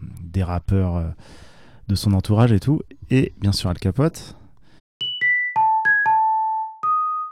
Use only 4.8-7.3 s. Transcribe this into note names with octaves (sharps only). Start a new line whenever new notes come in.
F#7
B6
A5
G#6
A5
D#6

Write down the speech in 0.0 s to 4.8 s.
des rappeurs euh, de son entourage et tout. Et bien sûr Al Capote.